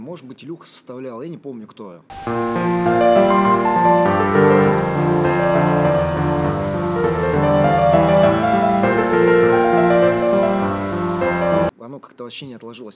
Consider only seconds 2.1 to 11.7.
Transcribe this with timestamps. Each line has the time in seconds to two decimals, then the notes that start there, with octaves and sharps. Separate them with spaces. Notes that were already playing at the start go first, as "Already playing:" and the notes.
Already playing: G5
2.27 A#2
2.56 F3
2.86 A#2 F5
3.01 D5
3.16 G3 E5
3.30 C6
3.45 A#2 C6
3.65 A5
3.76 F3
3.85 D5
4.05 G2 G4
4.20 A4
4.35 D3 G3 A#4
4.50 C5
4.65 F2
4.95 D3 F3
5.25 F2 C5
5.39 D5
5.54 D3 F3 E5
5.70 D5
5.85 E2 D5
6.14 D3 F3
6.44 G2
6.74 F3
6.96 A#4
7.04 E2 A4
7.23 C5
7.33 D3 G3
7.43 D5
7.64 E2 F5
7.78 D5
7.93 E3 G3 E5
8.09 D5
8.23 A2 E5
8.43 F5
8.53 G3
8.63 E5
8.83 A#2 C5
8.98 A4
9.12 F3 A#4
9.28 A#4
9.43 A#2
9.53 G5
9.64 F5
9.73 F3 E5
9.90 D5
10.02 A#2 C5
10.22 D5
10.33 G3
10.43 E5
10.62 G2
10.92 F3
11.21 F2 C5
11.42 D5
11.52 E3 G3 C5